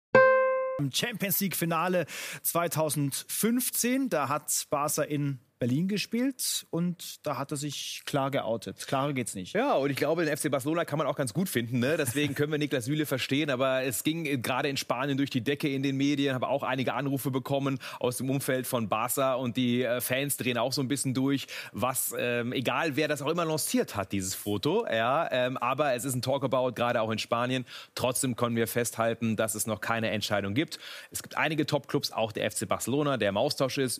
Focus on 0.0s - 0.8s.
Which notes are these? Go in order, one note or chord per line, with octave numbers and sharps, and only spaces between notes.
C5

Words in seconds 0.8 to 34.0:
dem Champions League-Finale 2015, da hat Barca in Berlin gespielt und da hat er sich klar geoutet. Klarer geht's nicht. Ja, und ich glaube, den FC Barcelona kann man auch ganz gut finden. Ne? Deswegen können wir Niklas Süle verstehen. Aber es ging gerade in Spanien durch die Decke in den Medien. Habe auch einige Anrufe bekommen aus dem Umfeld von Barca und die äh, Fans drehen auch so ein bisschen durch, was ähm, egal wer das auch immer lanciert hat, dieses Foto. Ja, ähm, aber es ist ein Talkabout gerade auch in Spanien. Trotzdem können wir festhalten, dass es noch keine Entscheidung gibt. Es gibt einige Top-Clubs, auch der FC Barcelona, der im Austausch ist.